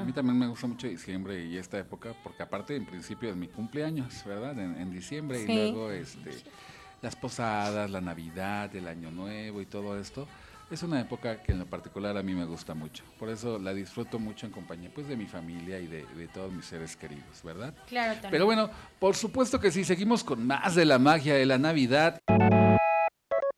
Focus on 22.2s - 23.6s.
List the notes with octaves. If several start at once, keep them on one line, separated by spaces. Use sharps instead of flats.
G#2 F#3 A3 E5 G#5
F#5 A5
E5 G#5
C#5 E5
C#5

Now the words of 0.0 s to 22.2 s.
mí también me gusta mucho diciembre y esta época, porque aparte en principio es mi cumpleaños, ¿verdad? En, en diciembre Sí. y luego este, las posadas, la Navidad, el Año Nuevo y todo esto. Es una época que en lo particular a mí me gusta mucho. Por eso la disfruto mucho en compañía pues, de mi familia y de, de todos mis seres queridos, ¿verdad? Claro, también. Pero bueno, por supuesto que sí, seguimos con más de la magia de la Navidad